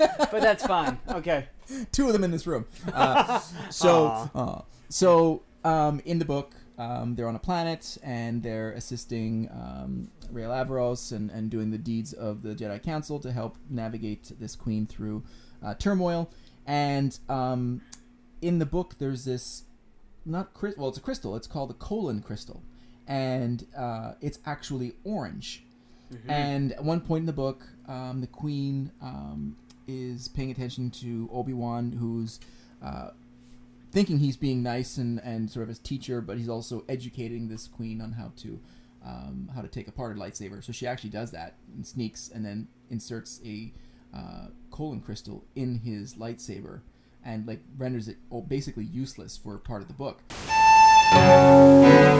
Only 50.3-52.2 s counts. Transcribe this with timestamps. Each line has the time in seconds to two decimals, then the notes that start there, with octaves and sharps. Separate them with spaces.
50.47 A5
51.12 F#2 C#3
51.81 D3 B3